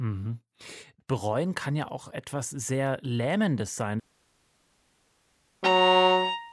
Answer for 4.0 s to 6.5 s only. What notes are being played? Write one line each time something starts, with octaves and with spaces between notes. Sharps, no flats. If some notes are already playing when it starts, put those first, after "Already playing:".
F#3 A#5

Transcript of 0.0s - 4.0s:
Mhm. Bereuen kann ja auch etwas sehr Lähmendes sein.